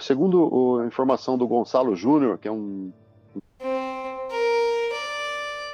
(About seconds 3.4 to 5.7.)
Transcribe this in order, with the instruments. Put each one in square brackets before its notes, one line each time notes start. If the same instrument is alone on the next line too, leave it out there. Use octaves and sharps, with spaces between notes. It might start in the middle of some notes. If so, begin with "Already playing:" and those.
[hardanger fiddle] C4
A#4
D5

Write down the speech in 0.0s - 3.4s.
segundo a informação do Gonçalo Júnior, que é um, um,